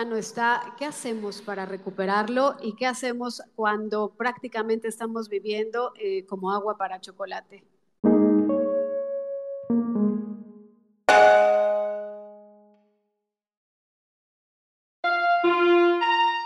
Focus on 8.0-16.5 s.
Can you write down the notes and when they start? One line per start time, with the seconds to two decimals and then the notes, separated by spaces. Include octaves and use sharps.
8.04 G#3 A#3 D#4 G#4
8.49 C#5
9.70 A#3
9.96 G#3
11.09 G#3 F#5
15.04 F5
15.44 F4
16.01 A#5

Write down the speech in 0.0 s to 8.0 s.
no está. ¿Qué hacemos para recuperarlo y qué hacemos cuando prácticamente estamos viviendo eh, como agua para chocolate?